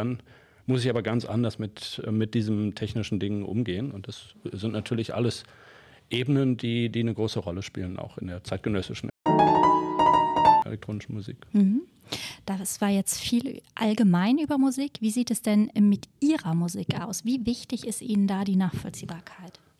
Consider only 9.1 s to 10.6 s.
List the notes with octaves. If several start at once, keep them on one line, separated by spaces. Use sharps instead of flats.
D#3 F#3 A3 A#5
G#5
A5
A#5
B5
A#5
B5
A#5
A#5
A5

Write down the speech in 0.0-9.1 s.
dann muss ich aber ganz anders mit, äh, mit diesem technischen Ding umgehen. Und das sind natürlich alles Ebenen, die, die eine große Rolle spielen, auch in der zeitgenössischen